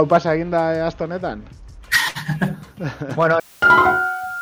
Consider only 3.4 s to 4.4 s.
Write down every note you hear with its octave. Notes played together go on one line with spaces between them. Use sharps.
F6
B5
C6
F#5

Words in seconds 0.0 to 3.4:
gau pasa eginda e, honetan? bueno,